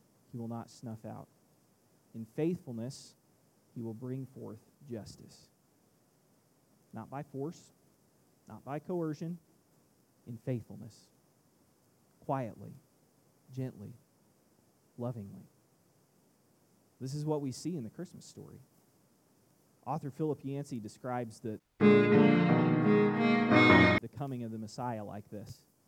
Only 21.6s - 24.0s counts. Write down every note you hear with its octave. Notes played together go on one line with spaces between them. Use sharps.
A#2 D3 G#3
D3 F3 A#3
B2 D#3
G#3
A#3
G#2 B2 D#4
F#2 A#2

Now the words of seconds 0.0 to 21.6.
he will not snuff out. In faithfulness he will bring forth justice. Not by force, not by coercion in faithfulness, quietly, gently, lovingly. This is what we see in the Christmas story. Author Philip Yancey describes the,